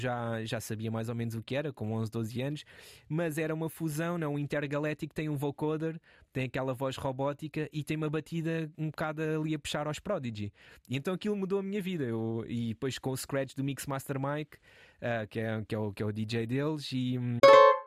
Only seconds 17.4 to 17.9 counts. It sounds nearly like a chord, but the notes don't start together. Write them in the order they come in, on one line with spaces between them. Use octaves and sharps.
C#5 A4 C5